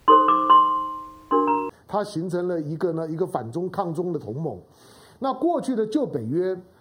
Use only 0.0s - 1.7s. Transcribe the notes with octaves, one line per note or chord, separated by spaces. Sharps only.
D#4 A4 C5 C6
D6
C6
D4 F#4 A#4 C6
A#5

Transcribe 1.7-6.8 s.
它形成了一个呢一个反中抗中的同盟。那过去的旧北约。